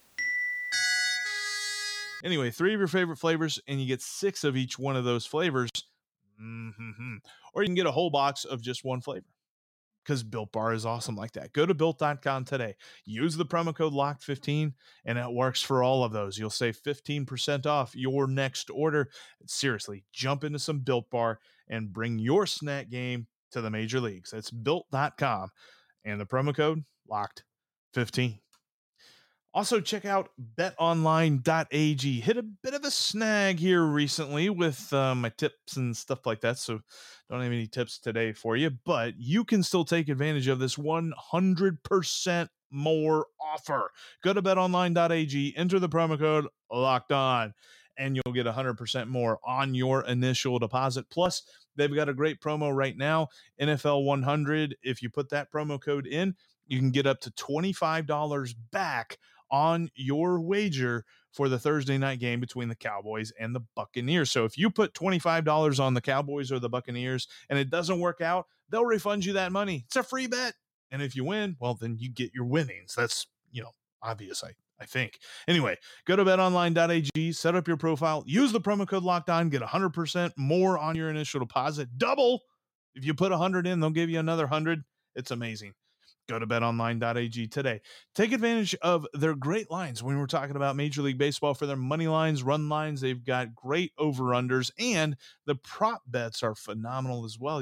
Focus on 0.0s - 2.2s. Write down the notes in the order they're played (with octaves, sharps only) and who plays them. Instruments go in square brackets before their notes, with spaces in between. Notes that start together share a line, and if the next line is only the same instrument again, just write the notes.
[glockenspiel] B6
[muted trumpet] F#5 [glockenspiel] G#6 B6
[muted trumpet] G#4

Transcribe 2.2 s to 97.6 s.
Anyway, three of your favorite flavors, and you get six of each one of those flavors. Mm-hmm. Or you can get a whole box of just one flavor because Built Bar is awesome like that. Go to built.com today. Use the promo code LOCKED15 and it works for all of those. You'll save 15% off your next order. Seriously, jump into some Built Bar and bring your snack game to the major leagues. That's built.com and the promo code LOCKED15. Also, check out betonline.ag. Hit a bit of a snag here recently with uh, my tips and stuff like that. So, don't have any tips today for you, but you can still take advantage of this 100% more offer. Go to betonline.ag, enter the promo code locked on, and you'll get 100% more on your initial deposit. Plus, they've got a great promo right now NFL 100. If you put that promo code in, you can get up to $25 back on your wager for the Thursday night game between the Cowboys and the Buccaneers. So if you put $25 on the Cowboys or the Buccaneers and it doesn't work out, they'll refund you that money. It's a free bet. And if you win, well, then you get your winnings. That's, you know, obvious, I, I think. Anyway, go to betonline.ag, set up your profile, use the promo code locked on, get 100% more on your initial deposit, double. If you put 100 in, they'll give you another 100. It's amazing. Go to betonline.ag today. Take advantage of their great lines when we're talking about Major League Baseball for their money lines, run lines. They've got great over unders, and the prop bets are phenomenal as well.